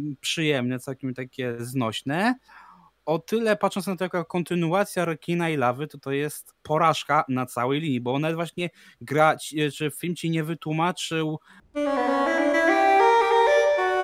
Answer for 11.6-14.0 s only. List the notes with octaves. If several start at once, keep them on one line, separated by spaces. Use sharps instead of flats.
D4
C#4
B3
C#4
E4
D4
E4
G4
A#4
G4
A#4
D5
F#4